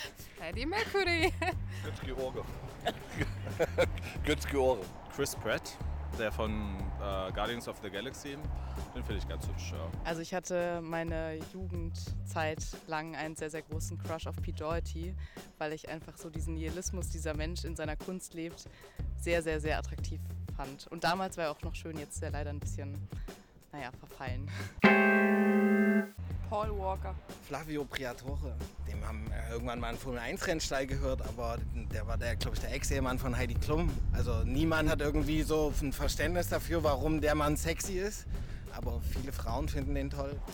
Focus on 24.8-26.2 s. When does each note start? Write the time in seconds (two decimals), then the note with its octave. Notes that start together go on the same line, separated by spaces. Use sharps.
24.84 G#3 A3 G4 C5 C#5